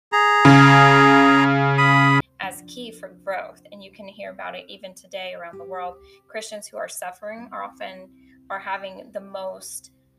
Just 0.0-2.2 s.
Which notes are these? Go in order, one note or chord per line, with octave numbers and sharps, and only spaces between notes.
G#4 A#5
C#3
B5 D#6